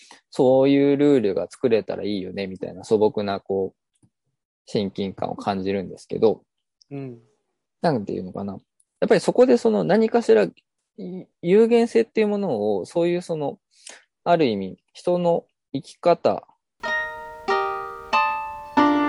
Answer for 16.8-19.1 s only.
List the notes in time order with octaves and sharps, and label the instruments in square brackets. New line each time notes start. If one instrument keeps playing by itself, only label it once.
[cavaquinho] A#4 D#5 A#5
G4 A#4 D#5
D5 A5 C6 D#6
[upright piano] D4 [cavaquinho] F4 A#4 D5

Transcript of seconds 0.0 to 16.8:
そういうルールが作れたらいいよね、みたいな素朴な、こう、親近感を感じるんですけど、うん。なんていうのかな。やっぱりそこでその何かしら有限性っていうものを、そういうその、ある意味、人の生き方